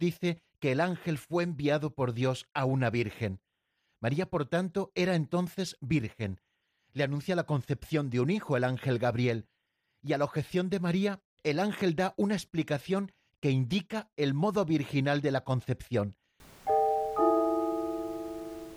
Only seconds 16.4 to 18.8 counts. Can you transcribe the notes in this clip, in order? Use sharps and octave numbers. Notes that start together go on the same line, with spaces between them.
A4 D#5 G5
E4 F4 A4 E5 G#5 D#6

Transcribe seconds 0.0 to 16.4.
dice que el ángel fue enviado por Dios a una virgen. María, por tanto, era entonces virgen. Le anuncia la concepción de un hijo el ángel Gabriel, y a la objeción de María, el ángel da una explicación que indica el modo virginal de la concepción.